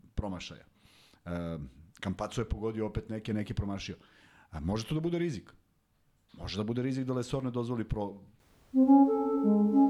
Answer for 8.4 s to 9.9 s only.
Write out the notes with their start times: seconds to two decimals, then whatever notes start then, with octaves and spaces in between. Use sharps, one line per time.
8.73 C4
8.86 C#4
9.07 A4
9.43 G#3
9.72 C#4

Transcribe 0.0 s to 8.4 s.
promašaja. E, Kampaco je pogodio opet neke, neki promašio. A može to da bude rizik. Može da bude rizik da Lesor ne dozvoli pro,